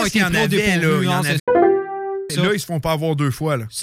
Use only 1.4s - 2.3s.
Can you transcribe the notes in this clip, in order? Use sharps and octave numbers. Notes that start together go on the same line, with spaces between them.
B4
F4
G4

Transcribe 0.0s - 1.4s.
Vegas, été il y en avait, là, y non, en c'est avait.